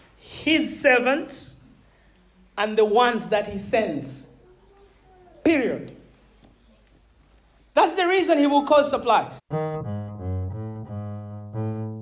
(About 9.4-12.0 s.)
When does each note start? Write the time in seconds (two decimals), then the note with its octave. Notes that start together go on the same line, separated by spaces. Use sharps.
9.51 D#3
9.84 G#2
10.19 F#2
10.52 A2
10.87 G#2
11.53 A2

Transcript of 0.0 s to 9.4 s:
his servants and the ones that he sends. Period. That's the reason he will cause supply.